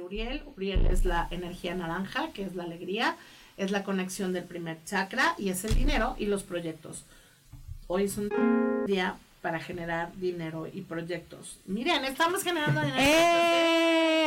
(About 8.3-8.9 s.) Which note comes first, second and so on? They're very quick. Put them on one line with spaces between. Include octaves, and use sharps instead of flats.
G#4 A#4 C4 A#3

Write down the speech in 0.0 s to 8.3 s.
Uriel, Uriel es la energía naranja, que es la alegría, es la conexión del primer chakra y es el dinero y los proyectos. Hoy es un